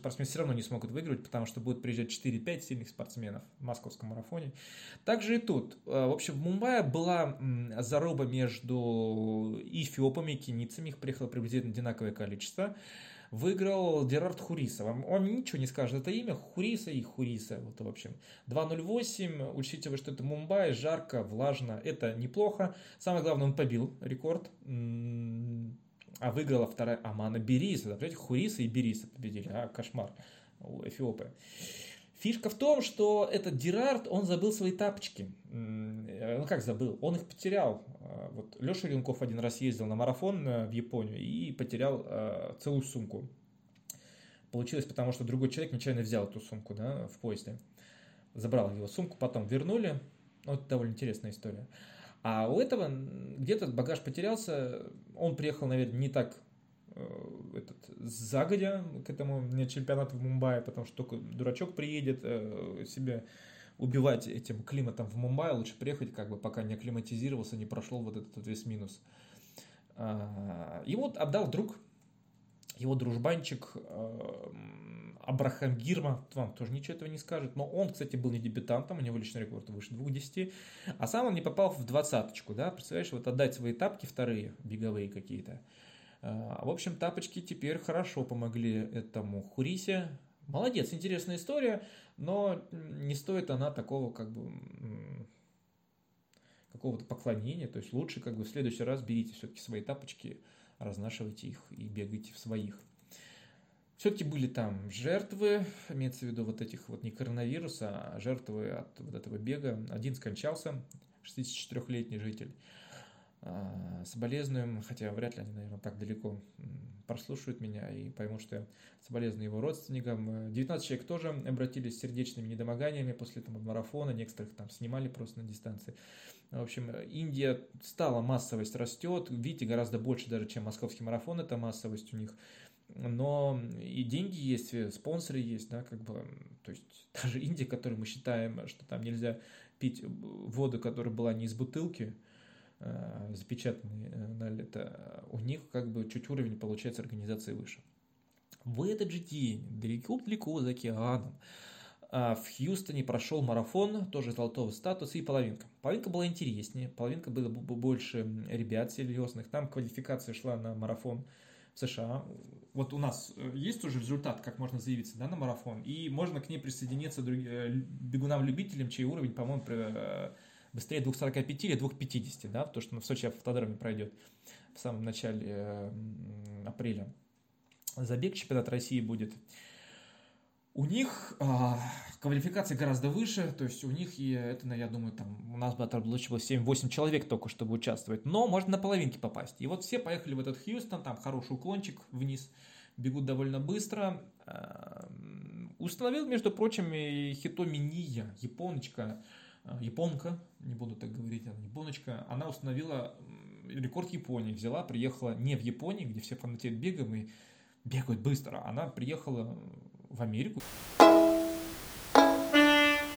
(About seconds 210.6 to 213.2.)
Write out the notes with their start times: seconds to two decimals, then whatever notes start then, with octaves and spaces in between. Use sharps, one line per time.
211.00 G#3 E4 E5
212.15 C#4 E4
212.54 D4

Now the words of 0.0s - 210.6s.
спортсмены все равно не смогут выиграть, потому что будут приезжать 4-5 сильных спортсменов в московском марафоне. Также и тут. Э, в общем, в Мумбаи была заруба между эфиопами и кеницами, их приехало приблизительно одинаковое количество. Выиграл Дерард Хуриса. Вам, вам ничего не скажет это имя. Хуриса и Хуриса. Вот, в общем, 2.08. Учитывая, что это Мумбай, жарко, влажно. Это неплохо. Самое главное, он побил рекорд а выиграла вторая Амана Бериса. Представляете, Хуриса и Бериса победили. А, кошмар у Эфиопы. Фишка в том, что этот Дирард, он забыл свои тапочки. Ну как забыл? Он их потерял. А, вот Леша Ренков один раз ездил на марафон э, в Японию и потерял э, целую сумку. Получилось потому, что другой человек нечаянно взял эту сумку да, в поезде. Забрал его сумку, потом вернули. Вот довольно интересная история. А у этого где-то багаж потерялся, он приехал, наверное, не так э, этот, загодя к этому чемпионату в Мумбаи, потому что только дурачок приедет э, себе убивать этим климатом в Мумбаи, лучше приехать, как бы, пока не акклиматизировался, не прошел вот этот вот весь минус. А, ему отдал друг, его дружбанчик э, Абрахам Гирма, вам тоже ничего этого не скажет, но он, кстати, был не дебютантом, у него личный рекорд выше 2.10, а сам он не попал в двадцаточку, да, представляешь, вот отдать свои тапки вторые, беговые какие-то. Э, в общем, тапочки теперь хорошо помогли этому Хурисе, Молодец, интересная история, но не стоит она такого как бы какого-то поклонения, то есть лучше как бы в следующий раз берите все-таки свои тапочки, разнашивайте их и бегайте в своих. Все-таки были там жертвы, имеется в виду вот этих вот не коронавируса, а жертвы от вот этого бега. Один скончался, 64-летний житель. А, соболезнуем, хотя вряд ли они, наверное, так далеко прослушают меня и поймут, что я соболезную его родственникам. 19 человек тоже обратились с сердечными недомоганиями после этого марафона, некоторых там снимали просто на дистанции. В общем, Индия стала, массовость растет, видите, гораздо больше даже, чем московский марафон, это массовость у них но и деньги есть, спонсоры есть, да, как бы, то есть даже Индия, которую мы считаем, что там нельзя пить воду, которая была не из бутылки, Э, запечатанный э, на лето, у них как бы чуть уровень получается организации выше. В этот же день, далеко-далеко за океаном, э, в Хьюстоне прошел марафон, тоже золотого статуса и половинка. Половинка была интереснее, половинка было больше ребят серьезных, там квалификация шла на марафон в США. Вот у нас есть уже результат, как можно заявиться да, на марафон, и можно к ней присоединиться бегунам-любителям, чей уровень, по-моему, быстрее 2.45 или 2.50, да, то, что в Сочи автодроме пройдет в самом начале апреля. Забег чемпионат России будет. У них а, квалификация гораздо выше, то есть у них, и это, я думаю, там у нас бы получилось 7-8 человек только, чтобы участвовать, но можно на половинке попасть. И вот все поехали в этот Хьюстон, там хороший уклончик вниз, бегут довольно быстро. А, установил, между прочим, Хитоми Ния, японочка, японка, не буду так говорить, она японочка, она установила рекорд Японии, взяла, приехала не в Японии, где все фанатеют бегом и бегают быстро, она приехала в Америку